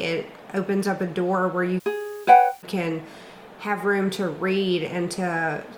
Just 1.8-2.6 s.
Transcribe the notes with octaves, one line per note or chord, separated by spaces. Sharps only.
G#4
B4 C#5 F#5 G5